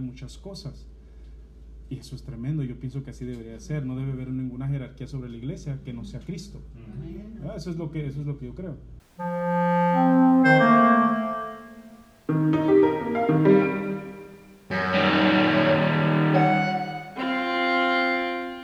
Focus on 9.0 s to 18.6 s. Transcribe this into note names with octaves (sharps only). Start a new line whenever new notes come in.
F3
C4
D#3 C5
A3 A#3
D#3
D#4
G4
A#4
A#3
F5
D#3
G3
D7
F#2
D#3 G3
F#5
C4 F4